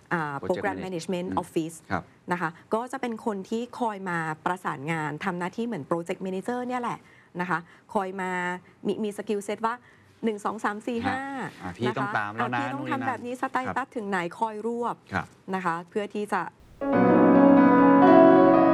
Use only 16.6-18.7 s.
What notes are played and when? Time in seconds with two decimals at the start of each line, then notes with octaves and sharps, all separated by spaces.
16.81 C#4
16.92 A#1 A#2 F#3 B3
17.10 D#4
17.14 C#4
17.35 C#4
17.57 B3
17.68 B3
17.78 C#4
18.02 F#4
18.07 E4
18.35 C#5
18.54 D#5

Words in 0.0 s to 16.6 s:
อ่า Project Program Manage- Management อืม Office ครับนะคะก็จะเป็นคนที่คอยมาประสานงานทำหน้าที่เหมือน Project Manager เนี่ยแหละ นะคะคอยมา มีมี skill set ว่า 1 2 3 4 5 อะพี่ต้องตามแล้วนะพี่ต้องนู่นนี่นั่นทำแบบนี้ status ครับถึงไหนคอยรวบครับ นะคะ เพื่อที่จะ